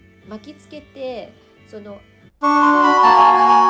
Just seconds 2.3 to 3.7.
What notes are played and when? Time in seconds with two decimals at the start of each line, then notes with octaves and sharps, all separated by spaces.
2.42 D4 C#6
2.62 C6
2.73 F#4
2.83 B5
3.03 A#3 A5
3.17 G#5
3.33 F#4 G#5
3.48 G#5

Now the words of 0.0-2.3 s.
巻きつけてその